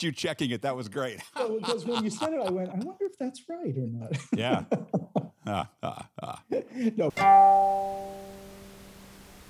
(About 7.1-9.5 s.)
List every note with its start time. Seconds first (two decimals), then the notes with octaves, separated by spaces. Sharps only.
7.17 G3 D5 F5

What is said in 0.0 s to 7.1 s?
you checking it. That was great. well, because when you said it, I went, I wonder if that's right or not. yeah. Ah, ah, ah. No,